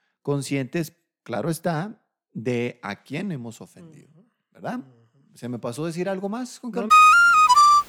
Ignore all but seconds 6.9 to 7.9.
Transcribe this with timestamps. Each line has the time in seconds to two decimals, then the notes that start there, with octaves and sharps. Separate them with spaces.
6.91 D#6
7.13 F6
7.34 D#6
7.49 B5
7.55 D6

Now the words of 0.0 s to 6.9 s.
Conscientes, claro está, de a quién hemos ofendido, ¿verdad? ¿Se me pasó decir algo más, Juan No, Carlos?